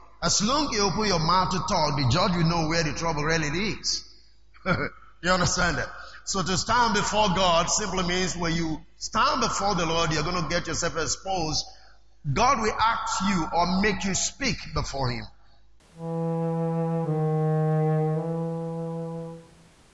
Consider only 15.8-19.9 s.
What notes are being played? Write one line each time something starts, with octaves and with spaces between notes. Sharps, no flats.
E3
D#3
E3